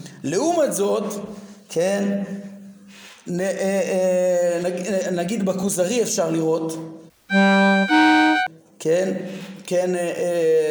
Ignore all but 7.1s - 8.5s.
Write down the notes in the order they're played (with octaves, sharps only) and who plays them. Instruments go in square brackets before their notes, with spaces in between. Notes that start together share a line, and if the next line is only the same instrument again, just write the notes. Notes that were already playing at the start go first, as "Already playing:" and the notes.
[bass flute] G3 [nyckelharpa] G5
[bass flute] D#4 [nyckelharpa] F#5 G5